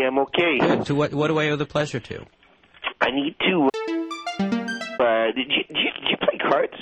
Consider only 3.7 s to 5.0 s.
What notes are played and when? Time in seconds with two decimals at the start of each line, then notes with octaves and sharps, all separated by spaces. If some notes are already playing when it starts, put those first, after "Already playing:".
3.74 A4
3.88 E4
4.11 D6
4.26 F5
4.39 G3
4.52 A#3
4.68 G6
4.81 E5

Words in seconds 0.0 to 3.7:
I'm okay. Good. So what what do I owe the pleasure to? I need to.